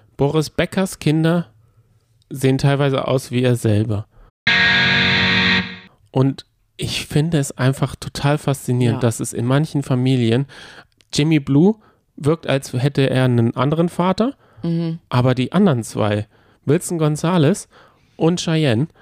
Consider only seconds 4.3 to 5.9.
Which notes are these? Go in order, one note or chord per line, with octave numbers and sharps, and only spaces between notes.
F#3 A#3